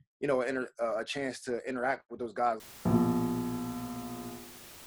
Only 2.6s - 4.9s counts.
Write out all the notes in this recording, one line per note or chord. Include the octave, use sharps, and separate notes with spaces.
A#1 B2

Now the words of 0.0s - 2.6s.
you know, inter, uh, a chance to interact with those guys.